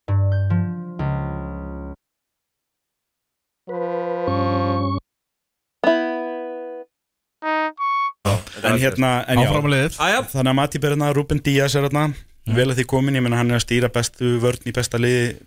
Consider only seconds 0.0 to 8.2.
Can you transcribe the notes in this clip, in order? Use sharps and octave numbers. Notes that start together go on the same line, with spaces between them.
G2
G6
F3
C#2
F3 B4
G2 C#4 C#6
B3 E4
D#4
C#6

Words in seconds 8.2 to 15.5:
en hérna, en já. að þannig að Mati Berna, Ruben Díaz er þarna. Vel að því komin, ég meina hann er að stýra bestu vörn í besta liði